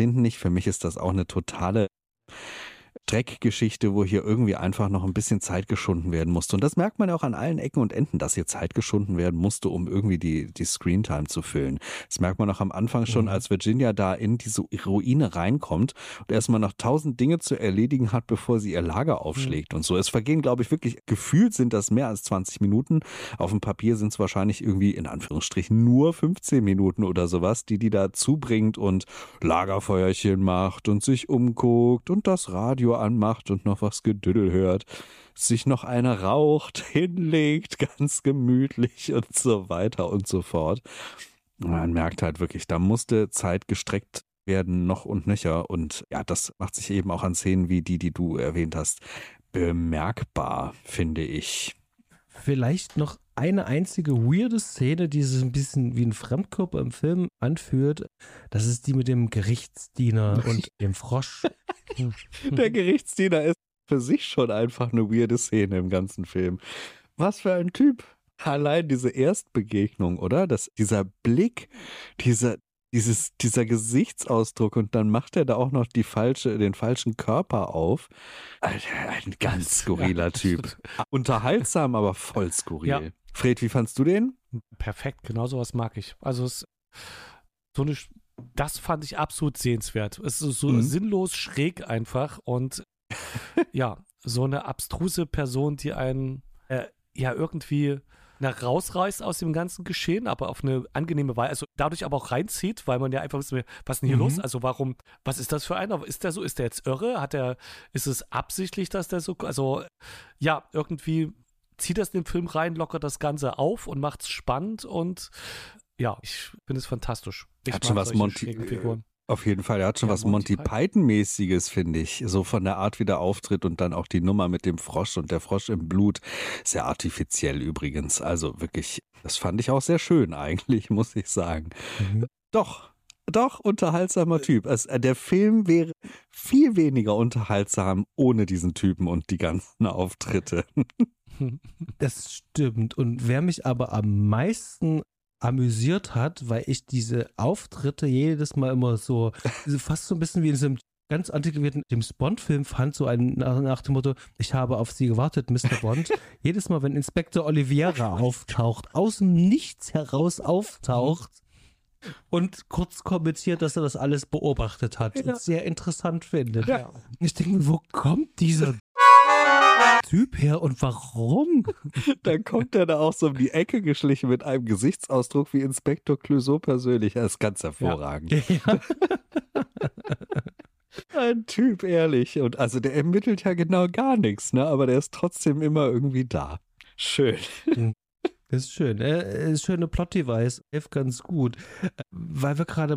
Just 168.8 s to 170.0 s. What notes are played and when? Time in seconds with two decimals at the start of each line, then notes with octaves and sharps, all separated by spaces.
168.98 B4 C#5
169.27 D4 G#4
169.44 C#4 F#5
169.61 G4 D#5
169.78 A#3 B3 A#4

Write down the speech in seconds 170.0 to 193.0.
Typ her und warum? Dann kommt er da auch so um die Ecke geschlichen mit einem Gesichtsausdruck wie Inspektor Clouseau persönlich. Das ist ganz hervorragend. Ja. Ein Typ, ehrlich. Und also der ermittelt ja genau gar nichts, ne? Aber der ist trotzdem immer irgendwie da. Schön. Das ist schön. Äh, ist schöne Plot-Device. Hilft ganz gut. Äh, Weil wir gerade